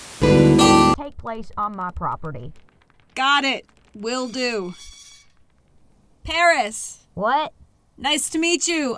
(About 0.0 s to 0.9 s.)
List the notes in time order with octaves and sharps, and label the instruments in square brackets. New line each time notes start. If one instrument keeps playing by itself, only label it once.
[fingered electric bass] D2 G#2 B2 [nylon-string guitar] D3 D4 B4 [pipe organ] G3 E4
[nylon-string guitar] A3 [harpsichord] D4 G4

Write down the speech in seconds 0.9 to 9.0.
take place on my property. Got it. Will do. Paris. What? Nice to meet you.